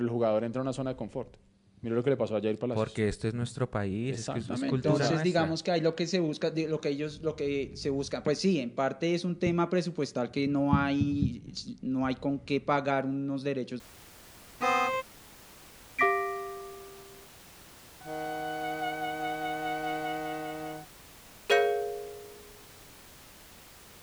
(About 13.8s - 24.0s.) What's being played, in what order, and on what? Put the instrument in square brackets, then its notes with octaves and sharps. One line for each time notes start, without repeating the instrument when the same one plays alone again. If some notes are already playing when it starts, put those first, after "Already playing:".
[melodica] B3 C4 D#6 [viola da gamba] C5
[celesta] G4 F5 D6 A#6 B6 D7
[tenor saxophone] D#3 [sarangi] F#5
[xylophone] G#4 A#4 C#5 F5 G6 C#7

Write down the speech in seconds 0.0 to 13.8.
el jugador entra a una zona de confort. Mira lo que le pasó a Jair Palacios. Porque este es nuestro país, es cultura Entonces, nuestra. digamos que hay lo que se busca, lo que ellos, lo que se busca, pues sí, en parte es un tema presupuestal que no hay, no hay con qué pagar unos derechos